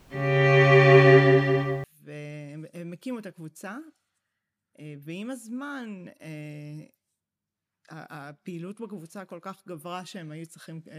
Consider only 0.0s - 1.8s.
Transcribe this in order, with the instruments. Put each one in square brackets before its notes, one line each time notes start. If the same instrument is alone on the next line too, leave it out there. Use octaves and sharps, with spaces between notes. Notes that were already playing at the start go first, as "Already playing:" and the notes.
[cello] C#3 G4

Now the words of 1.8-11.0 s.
והם הקימו את הקבוצה, אה, ועם הזמן אה, הפעילות בקבוצה כל כך גברה שהם היו צריכים